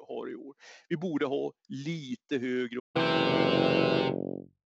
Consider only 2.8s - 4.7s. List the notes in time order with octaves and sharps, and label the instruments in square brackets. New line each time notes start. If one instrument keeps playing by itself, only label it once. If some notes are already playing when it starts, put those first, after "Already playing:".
[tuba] F#1 [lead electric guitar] C3 C4 [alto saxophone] E3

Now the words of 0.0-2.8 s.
ha i år. Vi borde ha lite högre